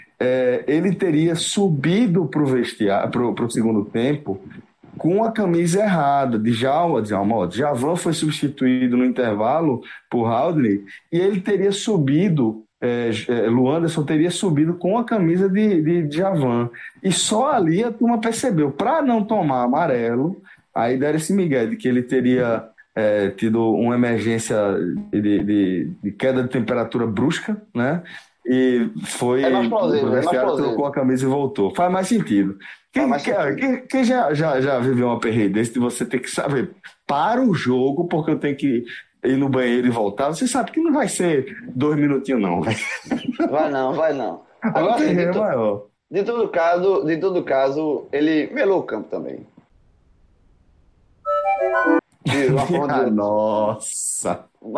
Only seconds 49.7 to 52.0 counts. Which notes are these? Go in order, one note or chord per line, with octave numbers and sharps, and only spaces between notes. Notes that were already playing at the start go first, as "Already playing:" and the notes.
D5 E6
G5
F#4 C#5 E5
B5 C6 F#6
D4 E4 B4